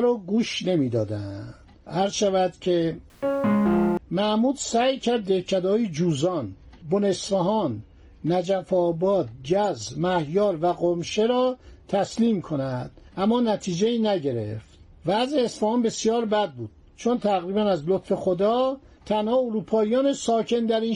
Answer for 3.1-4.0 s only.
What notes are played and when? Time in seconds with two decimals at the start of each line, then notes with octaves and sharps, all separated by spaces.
3.22 C#4
3.44 G#3
3.66 F3